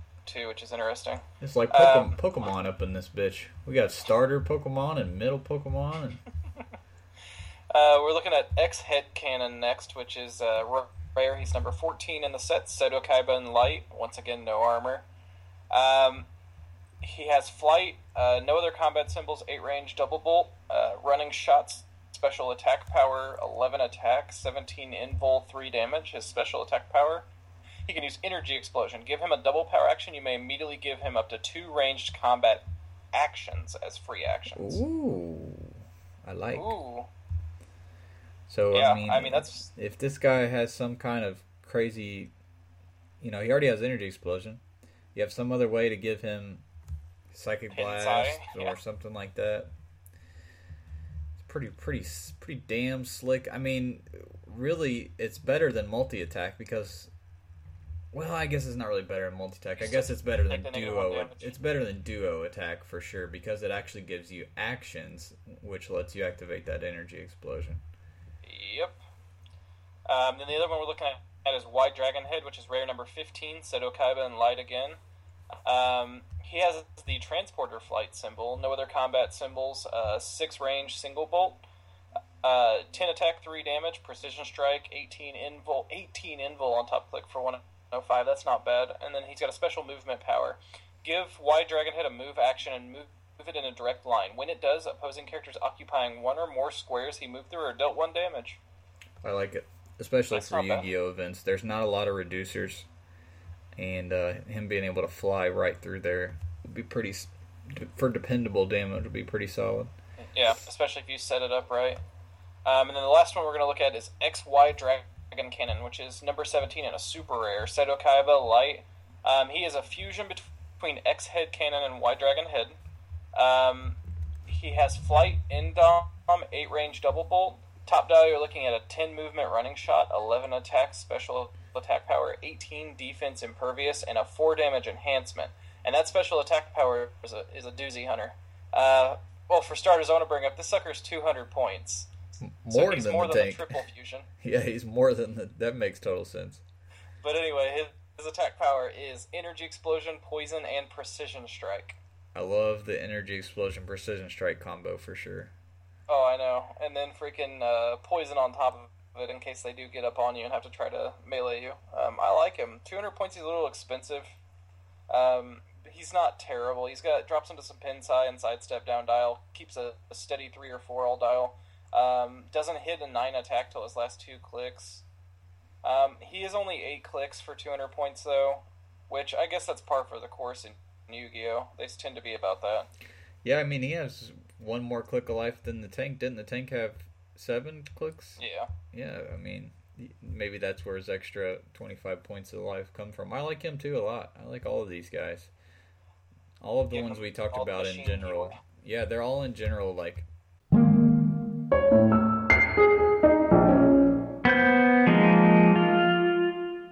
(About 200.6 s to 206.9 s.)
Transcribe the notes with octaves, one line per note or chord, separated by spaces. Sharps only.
D#3 G#3 A#3
C#5
A2
E6
C7
G#4
G#4
D#4
A#1
C#4
B3 C5 G6
F3 G#3 A#3 D#4
F4